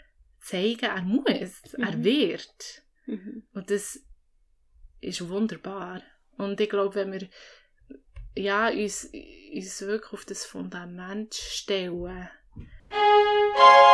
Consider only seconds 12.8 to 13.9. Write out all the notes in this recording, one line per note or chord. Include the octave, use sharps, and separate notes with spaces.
G#4
C#5 F5 G#5 C6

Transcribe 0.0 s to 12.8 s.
zeigen, er muss, mhm. er wird. Mhm. Und das ist wunderbar. Und ich glaube, wenn wir ja, uns, uns wirklich auf das Fundament stellen,